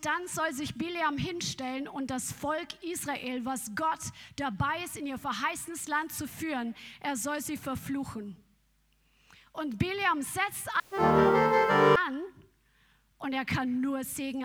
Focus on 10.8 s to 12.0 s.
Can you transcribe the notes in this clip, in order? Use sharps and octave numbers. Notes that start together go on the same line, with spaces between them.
G4
D#2 D#3 G3 F4 A4
G4 A#4
A4 C5
A4 C5
D3 G3 A#4 D5